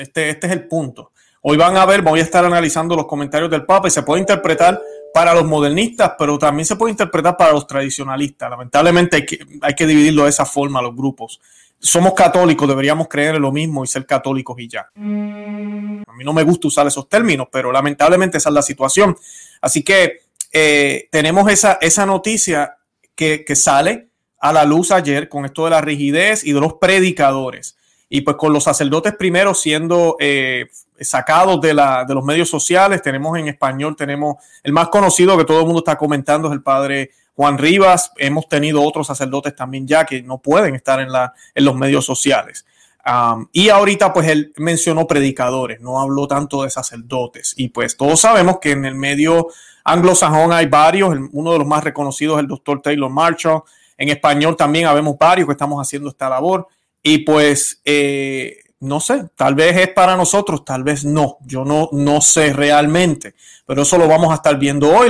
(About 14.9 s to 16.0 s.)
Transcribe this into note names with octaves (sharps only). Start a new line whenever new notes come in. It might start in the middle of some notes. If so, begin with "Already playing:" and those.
G#3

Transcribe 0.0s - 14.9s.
Este, este es el punto. Hoy van a ver, voy a estar analizando los comentarios del Papa y se puede interpretar para los modernistas, pero también se puede interpretar para los tradicionalistas. Lamentablemente hay que, hay que dividirlo de esa forma, los grupos. Somos católicos, deberíamos creer en lo mismo y ser católicos y ya.